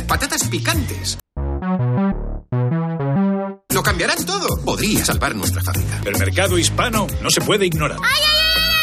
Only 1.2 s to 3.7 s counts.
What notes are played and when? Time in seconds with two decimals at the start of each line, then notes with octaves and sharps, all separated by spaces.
1.37 C#2
1.62 F#3
1.79 B2
1.97 G3
2.12 D1
2.52 B2
2.71 E3
3.00 C#3
3.16 G3